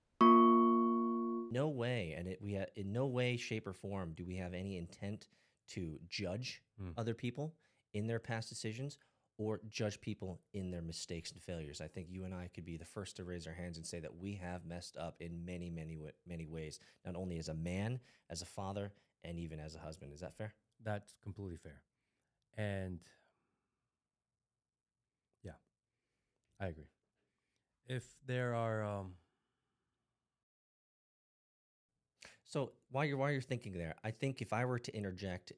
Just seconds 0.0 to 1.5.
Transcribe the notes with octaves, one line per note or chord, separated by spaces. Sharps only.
A#3 F4 C#6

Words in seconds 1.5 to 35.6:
no way, and it, we ha- in no way, shape, or form do we have any intent to judge Mm. other people in their past decisions or judge people in their mistakes and failures. I think you and I could be the first to raise our hands and say that we have messed up in many, many, many ways, not only as a man, as a father, and even as a husband. Is that fair? That's completely fair. And yeah, I agree. If there are, um, So while you're while you're thinking there, I think if I were to interject